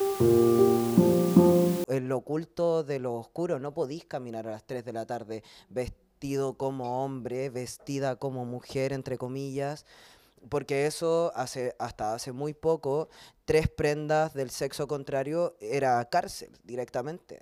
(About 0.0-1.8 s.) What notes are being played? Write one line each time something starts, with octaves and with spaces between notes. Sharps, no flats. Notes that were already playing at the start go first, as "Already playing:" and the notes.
Already playing: G4
A#2
G4
F3
F3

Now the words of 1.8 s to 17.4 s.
lo oculto de lo oscuro, no podéis caminar a las 3 de la tarde vestido como hombre, vestida como mujer, entre comillas, porque eso hace hasta hace muy poco tres prendas del sexo contrario era cárcel directamente.